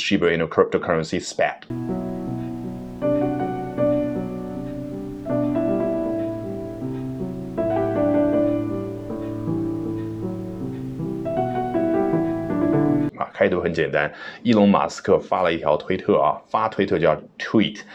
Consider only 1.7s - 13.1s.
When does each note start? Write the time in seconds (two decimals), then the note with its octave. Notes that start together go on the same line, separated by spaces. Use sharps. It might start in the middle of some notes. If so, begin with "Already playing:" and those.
Already playing: B2 E4 E5
1.89 F#3
2.27 B2
2.64 F#3
3.02 C3 D4 D5
3.21 F#4 F#5
3.39 F#3 F#4 F#5
3.78 B2 D4 D5
4.15 F#3
4.54 C3
4.92 G3
5.25 E5
5.29 B2 D4 D5
5.55 E4 E5
5.68 G3
5.80 E4 E5
6.05 A2
6.44 G3
6.81 C3
7.20 F#3
7.57 A2 E4 E5
7.70 F#5
7.76 G4 G5
7.95 F#3 D4 D5
8.14 D4 D5
8.33 A2 D4 D5
8.70 G3
9.10 A2
9.47 E3 G3
9.85 A2
10.22 F#3
10.60 C3
10.99 E3 G3
11.25 E5
11.36 B2 F#4 F#5
11.55 F#4 F#5
11.74 G3 E4 E5
11.93 G3 G4
12.12 A2 E3 E4
12.50 F#3 D4
12.61 E4
12.72 D3 D4
12.88 B2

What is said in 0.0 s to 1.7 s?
Shiba Inu cryptocurrency spat。